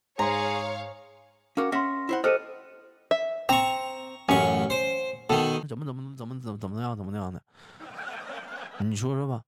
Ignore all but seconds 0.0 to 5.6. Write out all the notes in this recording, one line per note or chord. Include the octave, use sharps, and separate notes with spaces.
G#2 G#4 C5 C#5 F5 A#5 C6
C#4 F#4 A#4 F5 F#5 D6
C#4 E5 F#5 C6 A#6
E4 C5 F#5
G4 A4 C5 D#5 F6 C#7 D#7
E5
C4 A#5 C#6
A1 F#2 C#4 C#6
C5
B2 D#3 A4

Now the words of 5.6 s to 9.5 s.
怎么怎么怎么怎么怎么样怎么那样的？你说说吧。